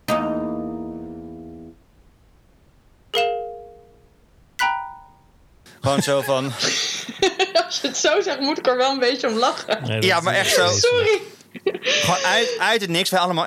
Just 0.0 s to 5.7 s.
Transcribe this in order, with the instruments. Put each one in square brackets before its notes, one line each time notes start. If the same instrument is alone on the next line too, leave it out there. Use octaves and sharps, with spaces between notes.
[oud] E2 A#3 D#4
[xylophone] G#4 A#4 F5 E7
G5 A#5 B5 F#6 B6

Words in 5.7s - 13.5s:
Gewoon zo van. Als je het zo zegt, moet ik er wel een beetje om lachen. Nee, Ja, maar echt zo. Sorry. Gewoon uit, uit het niks. Wij allemaal.